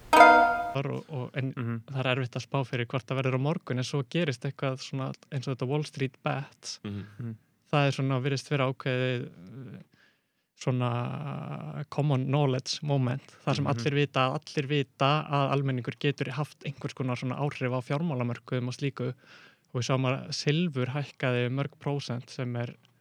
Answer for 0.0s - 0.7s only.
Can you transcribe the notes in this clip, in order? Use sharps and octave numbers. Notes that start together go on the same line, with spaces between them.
B3 D#4 F5